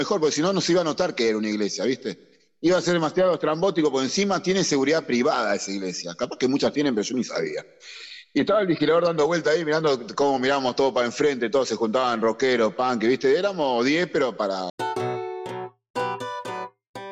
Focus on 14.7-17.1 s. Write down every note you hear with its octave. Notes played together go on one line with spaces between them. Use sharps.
F#4 A4
B2 F#3 F#4 A4
B2 F#3
B2 F#3 G4 B4
B4 D5
A2 F#3 B4 D5
G3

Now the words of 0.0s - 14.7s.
mejor, porque si no, no se iba a notar que era una iglesia, ¿viste? Iba a ser demasiado estrambótico, porque encima tiene seguridad privada esa iglesia. Capaz que muchas tienen, pero yo ni sabía. Y estaba el vigilador dando vuelta ahí, mirando cómo miramos todo para enfrente, todos se juntaban rockeros, punk, ¿viste? Éramos 10, pero para